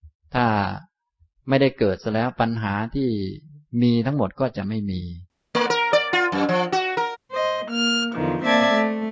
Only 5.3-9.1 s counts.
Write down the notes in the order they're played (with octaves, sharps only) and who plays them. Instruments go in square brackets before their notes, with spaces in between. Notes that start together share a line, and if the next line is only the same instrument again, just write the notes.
[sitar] A3
A#4
D5
F4
F#2
F3
F#4
A#4
[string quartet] C5 D#5
A#3 F6
E2 D3 D#3 F3
A#3 C4 D5 E5 A5 G#6
A3